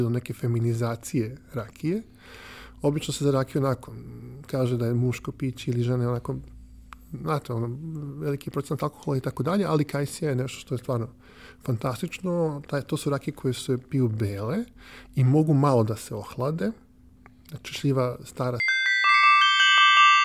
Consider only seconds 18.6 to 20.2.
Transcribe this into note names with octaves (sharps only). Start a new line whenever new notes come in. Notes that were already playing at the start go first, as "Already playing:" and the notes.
Already playing: C7
G6
G6 B6
D6 C7
C#7
D6
G6 G7
G6 F#7
D6 G7
D6 F7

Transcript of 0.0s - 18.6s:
do neke feminizacije rakije. Obično se za rakiju onako kaže da je muško piće ili žene onako znate, ono, veliki procent alkohola i tako dalje, ali kajsija je nešto što je stvarno fantastično. Taj, to su rakije koje se piju bele i mogu malo da se ohlade, Znači šljiva stara